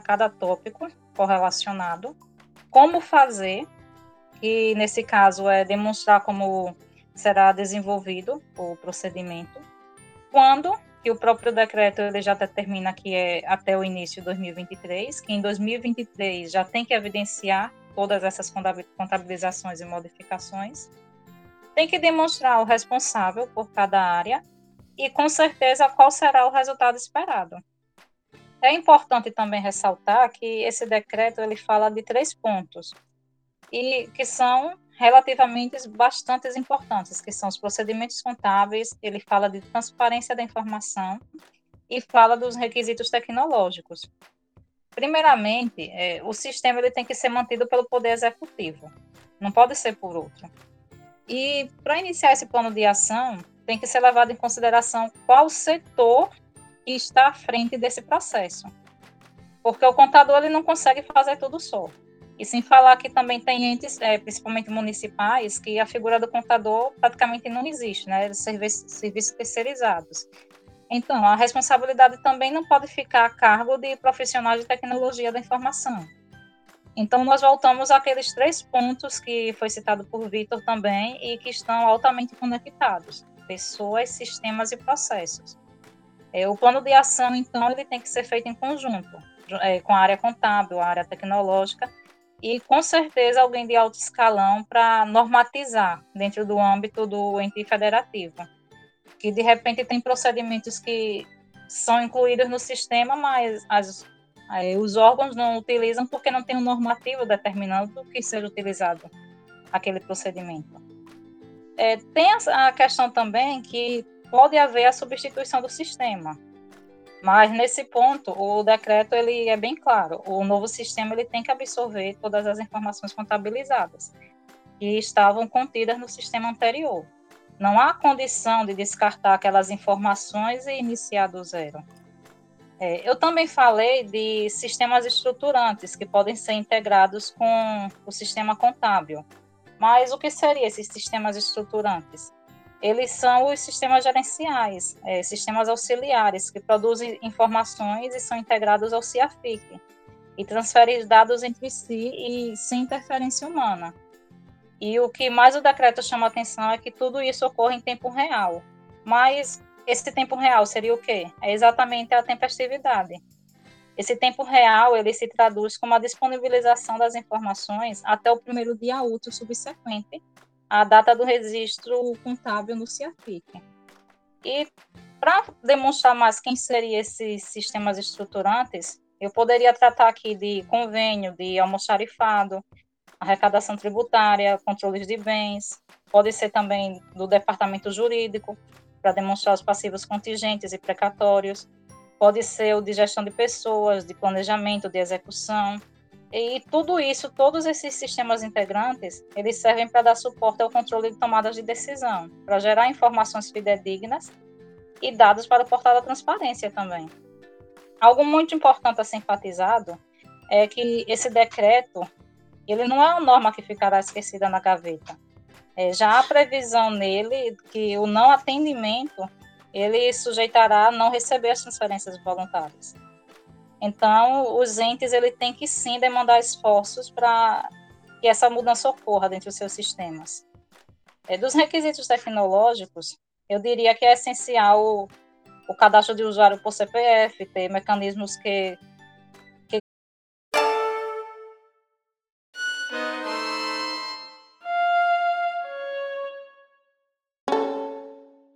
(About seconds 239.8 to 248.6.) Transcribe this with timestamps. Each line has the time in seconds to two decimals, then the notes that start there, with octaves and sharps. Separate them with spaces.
240.54 A4 D5 F5 A5
242.56 F#6
242.92 B3 D#4 C5 D#5
243.26 A3 B5 C6 E6
244.65 F5
245.64 C#5
247.48 C#4 A4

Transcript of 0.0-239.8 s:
cada tópico correlacionado, como fazer, que nesse caso é demonstrar como será desenvolvido o procedimento, quando, que o próprio decreto ele já determina que é até o início de 2023, que em 2023 já tem que evidenciar todas essas contabilizações e modificações, tem que demonstrar o responsável por cada área e com certeza qual será o resultado esperado. É importante também ressaltar que esse decreto ele fala de três pontos e que são relativamente bastante importantes, que são os procedimentos contábeis, ele fala de transparência da informação e fala dos requisitos tecnológicos. Primeiramente, é, o sistema ele tem que ser mantido pelo Poder Executivo, não pode ser por outro. E para iniciar esse plano de ação, tem que ser levado em consideração qual setor está à frente desse processo. Porque o contador ele não consegue fazer tudo só. E sem falar que também tem entes, é, principalmente municipais, que a figura do contador praticamente não existe, né? Serviços, serviços terceirizados. Então, a responsabilidade também não pode ficar a cargo de profissionais de tecnologia da informação. Então, nós voltamos àqueles três pontos que foi citado por Vitor também e que estão altamente conectados: pessoas, sistemas e processos. É, o plano de ação, então, ele tem que ser feito em conjunto, é, com a área contábil, a área tecnológica, e com certeza alguém de alto escalão para normatizar dentro do âmbito do ente federativo. Que de repente tem procedimentos que são incluídos no sistema, mas as, os órgãos não utilizam porque não tem um normativo determinando que seja utilizado aquele procedimento. É, tem a questão também que pode haver a substituição do sistema. Mas nesse ponto, o decreto ele é bem claro. O novo sistema ele tem que absorver todas as informações contabilizadas que estavam contidas no sistema anterior. Não há condição de descartar aquelas informações e iniciar do zero. É, eu também falei de sistemas estruturantes que podem ser integrados com o sistema contábil. Mas o que seriam esses sistemas estruturantes? Eles são os sistemas gerenciais, é, sistemas auxiliares, que produzem informações e são integrados ao CIAFIC, e transferem dados entre si e sem interferência humana. E o que mais o decreto chama atenção é que tudo isso ocorre em tempo real. Mas esse tempo real seria o quê? É exatamente a tempestividade. Esse tempo real ele se traduz como a disponibilização das informações até o primeiro dia útil subsequente a data do registro contábil no CIAFIC. E para demonstrar mais quem seriam esses sistemas estruturantes, eu poderia tratar aqui de convênio de almoxarifado, arrecadação tributária, controles de bens, pode ser também do departamento jurídico, para demonstrar os passivos contingentes e precatórios, pode ser o de gestão de pessoas, de planejamento, de execução, e tudo isso, todos esses sistemas integrantes, eles servem para dar suporte ao controle de tomadas de decisão, para gerar informações fidedignas e dados para o portal da transparência também. Algo muito importante a ser enfatizado é que esse decreto, ele não é uma norma que ficará esquecida na gaveta. É, já há previsão nele que o não atendimento, ele sujeitará a não receber as transferências voluntárias. Então, os entes ele tem que sim demandar esforços para que essa mudança ocorra dentro dos seus sistemas. É, dos requisitos tecnológicos, eu diria que é essencial o, o cadastro de usuário por CPF, ter mecanismos que que